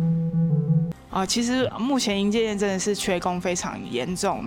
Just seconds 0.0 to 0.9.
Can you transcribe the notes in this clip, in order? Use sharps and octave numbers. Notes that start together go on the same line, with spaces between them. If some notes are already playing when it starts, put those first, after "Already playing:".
Already playing: E3
E3
D3
E3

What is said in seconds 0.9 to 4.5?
啊、呃，其实目前银建业真的是缺工非常严重。